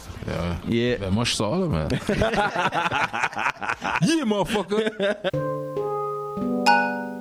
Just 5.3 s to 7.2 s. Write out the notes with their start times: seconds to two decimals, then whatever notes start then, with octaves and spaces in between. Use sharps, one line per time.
5.33 D3 C5
5.77 G#4
6.37 G3 B3
6.66 G#5 A#5 F#6